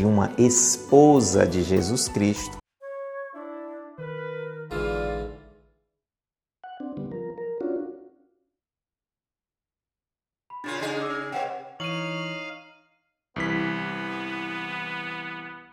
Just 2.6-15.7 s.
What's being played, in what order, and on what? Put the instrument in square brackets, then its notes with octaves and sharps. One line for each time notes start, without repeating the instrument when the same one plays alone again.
[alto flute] C#5
[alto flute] D4 [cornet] E4
[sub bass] D#3 [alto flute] A#4 [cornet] B4
[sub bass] A1 [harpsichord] G#2 D3 E3 [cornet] F4 [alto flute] D5
[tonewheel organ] F#5
C4 D4
D3 G3 B3
F3 A#4
A#4
C#4 D4 F4 F#4
[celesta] B5
[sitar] A#2 C#3 F4 [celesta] D4 A6
[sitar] C#3 D#4 G#4
[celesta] D6 E6
[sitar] C3 [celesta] B4 F#5 G5
[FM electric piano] E3 [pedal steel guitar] D#4 C#5 [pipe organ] F5 [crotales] D#7 F#7
[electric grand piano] C2 E3 B6 [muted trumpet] B3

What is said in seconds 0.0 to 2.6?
uma esposa de Jesus Cristo